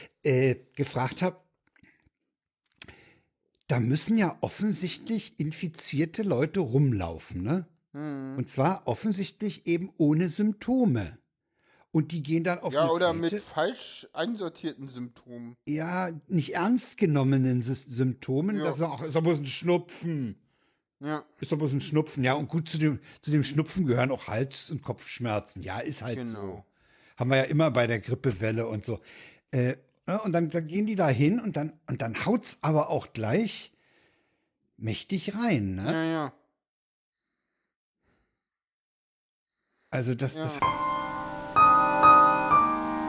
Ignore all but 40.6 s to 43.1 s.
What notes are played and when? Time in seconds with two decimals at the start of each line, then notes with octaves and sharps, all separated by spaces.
40.62 C3 D#3 G3 D4 C6
41.56 C3 D#3 G3 D4 D#6
42.03 D#6
42.51 D#2 D#3 G#3 D#4 D6